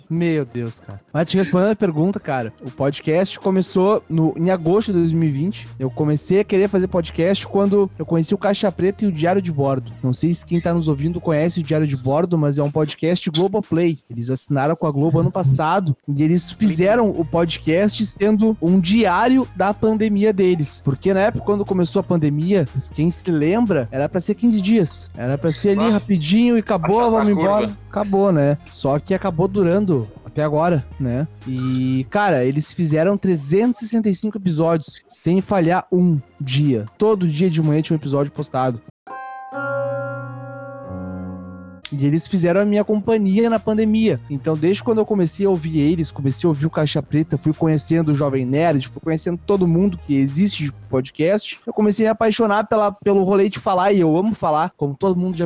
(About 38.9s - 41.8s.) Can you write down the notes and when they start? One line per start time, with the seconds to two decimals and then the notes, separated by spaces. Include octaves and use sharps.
39.07 C5 G5
39.52 B2 C4 C#4
40.83 F#2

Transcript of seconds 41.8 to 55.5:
E eles fizeram a minha companhia na pandemia. Então, desde quando eu comecei a ouvir eles, comecei a ouvir o Caixa Preta, fui conhecendo o Jovem Nerd, fui conhecendo todo mundo que existe de podcast, eu comecei a me apaixonar pela, pelo rolê de falar, e eu amo falar, como todo mundo já